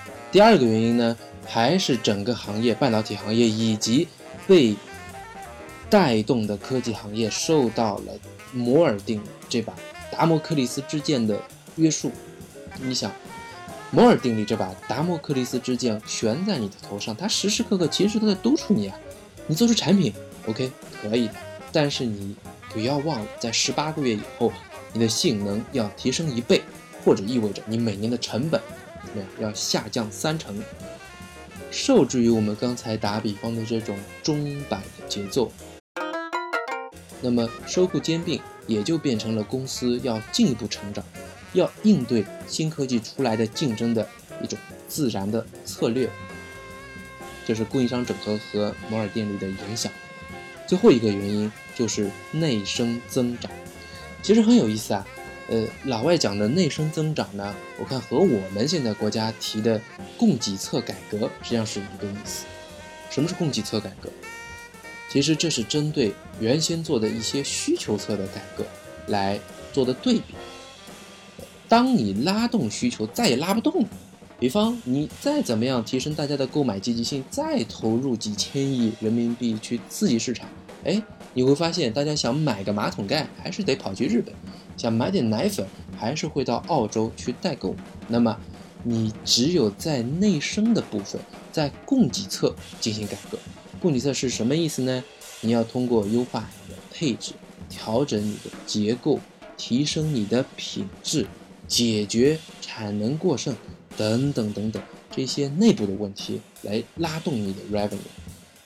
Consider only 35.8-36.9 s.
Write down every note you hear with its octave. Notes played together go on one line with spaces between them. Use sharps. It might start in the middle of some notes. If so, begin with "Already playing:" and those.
F3 D#4
E4
F4 B5
A#4 E5 F5
C4 A#4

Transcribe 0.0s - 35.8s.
第二个原因呢，还是整个行业半导体行业以及被带动的科技行业受到了摩尔定律这把达摩克利斯之剑的约束。你想，摩尔定律这把达摩克利斯之剑悬在你的头上，它时时刻刻其实都在督促你啊。你做出产品，OK，可以的，但是你不要忘了，在十八个月以后，你的性能要提升一倍。或者意味着你每年的成本要下降三成，受制于我们刚才打比方的这种中摆的节奏，